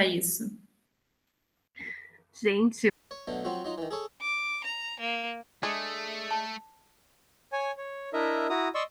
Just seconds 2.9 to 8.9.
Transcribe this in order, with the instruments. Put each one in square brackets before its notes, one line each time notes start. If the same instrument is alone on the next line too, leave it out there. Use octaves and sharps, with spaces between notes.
[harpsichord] C#5
B2 D3 F#3 A3
F3 F#3 C4 F4 F#4
F#3 D#4 F4
D#3 E3
G#4 A4 C#5
[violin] D6
A#5
A#3
[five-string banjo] G#3 D4 G#4 [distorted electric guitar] A3
[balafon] A5
[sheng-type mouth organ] C#5 G#5
C#5
D4 E4 A#4 D#5 E5
E4 F#4 A#5 D#6
D5 D#5 C6 C#6 E6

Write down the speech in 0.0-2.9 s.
a isso? Gente,